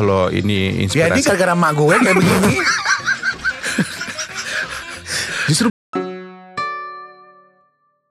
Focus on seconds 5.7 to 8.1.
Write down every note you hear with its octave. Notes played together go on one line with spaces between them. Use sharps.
F#3 E6
D5